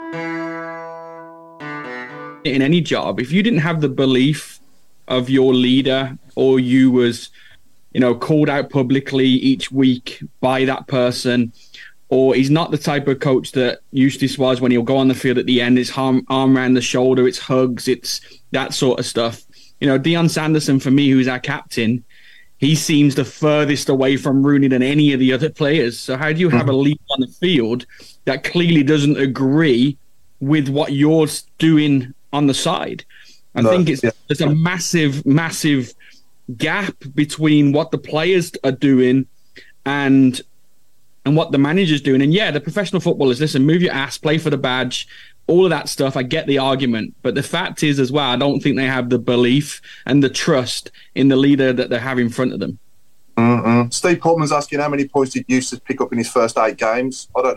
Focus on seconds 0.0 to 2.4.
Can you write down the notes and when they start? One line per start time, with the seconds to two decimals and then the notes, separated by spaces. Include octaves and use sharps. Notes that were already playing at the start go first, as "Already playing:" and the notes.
Already playing: E4
0.13 E3
1.60 D3
1.84 B2
2.09 D3